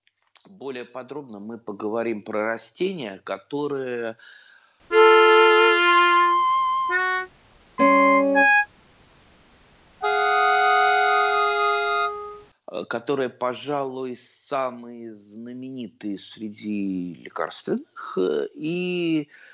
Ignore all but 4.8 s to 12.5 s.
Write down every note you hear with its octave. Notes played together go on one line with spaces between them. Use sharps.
F4 A4
C6
F#4
G3 C#4 C#5 C6
G#5
G#4 F5 F#5 D#6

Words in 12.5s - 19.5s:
которые, пожалуй, самые знаменитые среди лекарственных э, и